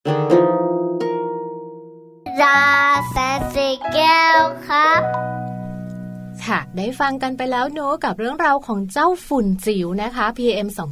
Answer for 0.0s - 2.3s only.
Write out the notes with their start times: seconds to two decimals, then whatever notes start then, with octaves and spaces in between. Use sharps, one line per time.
0.05 D3 D#3 D4 G#4
0.30 E3 F3 D#4
1.00 A#4 C#6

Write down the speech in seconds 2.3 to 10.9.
ราแสนสีแก้วครับ ค่ะ ได้ฟังกันไปแล้วเนอะกับเรื่องราวของเจ้าฝุ่นจิ๋วนะคะ PM